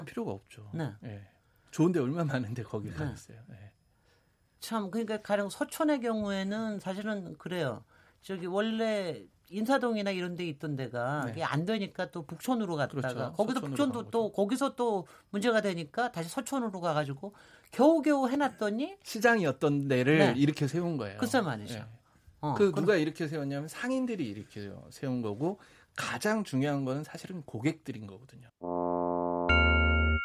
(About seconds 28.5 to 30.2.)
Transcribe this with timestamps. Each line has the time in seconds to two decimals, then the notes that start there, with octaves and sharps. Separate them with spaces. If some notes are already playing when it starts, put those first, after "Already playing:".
28.63 F2
29.49 D#2 F6 C#7 F7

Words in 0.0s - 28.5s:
필요가 없죠. 네. 예. 좋은데 얼마나 많은데 거기 네. 가겠어요. 예. 참 그러니까 가령 서촌의 경우에는 사실은 그래요. 저기 원래 인사동이나 이런 데 있던 데가 네. 이게 안 되니까 또 북촌으로 갔다가 그렇죠. 거기서 북촌도 간또 거기서 또 문제가 되니까 다시 서촌으로 가가지고 겨우겨우 해놨더니 시장이었던 데를 네. 이렇게 세운 거예요. 글쎄 말이죠. 예. 어, 그 그럼- 누가 이렇게 세웠냐면 상인들이 이렇게 세운 거고 가장 중요한 거는 사실은 고객들인 거거든요.